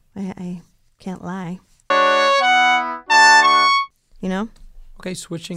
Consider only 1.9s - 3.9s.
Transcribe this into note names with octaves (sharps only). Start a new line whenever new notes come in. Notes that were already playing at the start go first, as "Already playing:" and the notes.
Already playing: G#3 D4 F#4 C#5
B3 E4 F#5
A3 D4 F#4 A5
C#6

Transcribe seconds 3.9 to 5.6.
You know? Okay, switching.